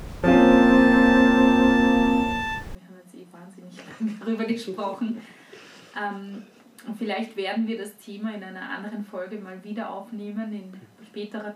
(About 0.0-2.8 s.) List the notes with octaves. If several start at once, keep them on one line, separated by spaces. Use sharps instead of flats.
F3 A#3 C4 C#4 F4 A5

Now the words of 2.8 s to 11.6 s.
haben jetzt eh wahnsinnig lange darüber gesprochen. Ähm, und vielleicht werden wir das Thema in einer anderen Folge mal wieder aufnehmen, in späterer